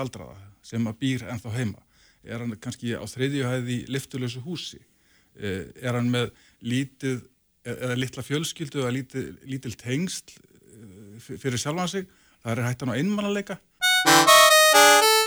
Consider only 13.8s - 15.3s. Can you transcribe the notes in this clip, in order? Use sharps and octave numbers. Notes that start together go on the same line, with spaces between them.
F#5
D3 E3 G5
D#5 E5 C#6
D#5
D4 G#4
A4